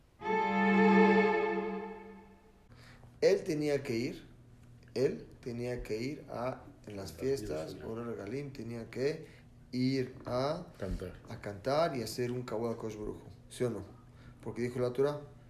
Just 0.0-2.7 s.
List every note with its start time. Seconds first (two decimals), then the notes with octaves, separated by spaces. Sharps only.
0.24 G3 F4 G#4 A4